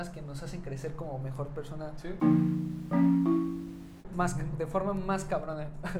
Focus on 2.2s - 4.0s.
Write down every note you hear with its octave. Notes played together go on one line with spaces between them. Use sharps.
D3 F3 A#3 D#4
F3 A#3 C#4
E4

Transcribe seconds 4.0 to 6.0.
más, de forma más cabrona.